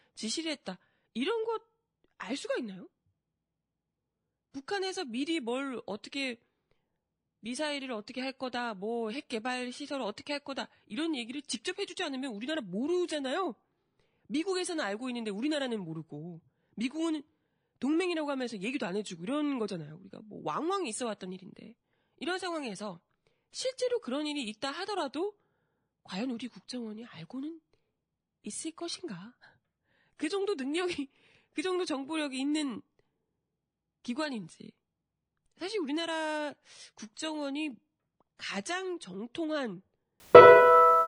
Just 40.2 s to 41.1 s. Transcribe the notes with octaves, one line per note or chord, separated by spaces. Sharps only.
B4 E5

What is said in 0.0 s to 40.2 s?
지시를 했다 이런 것 알 수가 있나요? 북한에서 미리 뭘 어떻게 미사일을 어떻게 할 거다, 뭐 핵 개발 시설을 어떻게 할 거다 이런 얘기를 직접 해주지 않으면 우리나라 모르잖아요. 미국에서는 알고 있는데 우리나라는 모르고 미국은 동맹이라고 하면서 얘기도 안 해주고 이런 거잖아요. 우리가 뭐 왕왕 있어 왔던 일인데 이런 상황에서 실제로 그런 일이 있다 하더라도 과연 우리 국정원이 알고는 있을 것인가? 그 정도 능력이 그 정도 정보력이 있는 기관인지 사실 우리나라 국정원이 가장 정통한